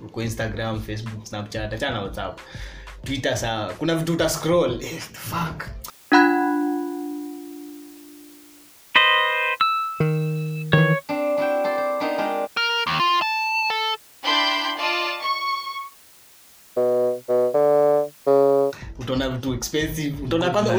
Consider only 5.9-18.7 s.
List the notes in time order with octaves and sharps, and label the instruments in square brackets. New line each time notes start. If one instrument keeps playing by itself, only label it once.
[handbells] D4 F4 F#5 B5 F#6 G#6
[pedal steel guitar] B4 C5 D#5
E6
[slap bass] D#3
[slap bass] D#3 E3 [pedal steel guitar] C#5
[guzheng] C4 D4
D4 E4 F#4 G5
A4 C5 D5 G5
C5
B3 C4 D4 D#4 F4 A#4
G#3 D4 F4 G4 A#4
[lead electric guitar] A#4
D#2
F4
A5
A4
[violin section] D4 E4 G5 B5 C6 G6
F4 D5 D#5 A5
C#6
[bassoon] B2
B2
D3
C#3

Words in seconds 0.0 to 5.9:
Uko instagram facebook snapchat achana whatsapp. Twitter saa kuna vitu uta scroll. Eh, fuck?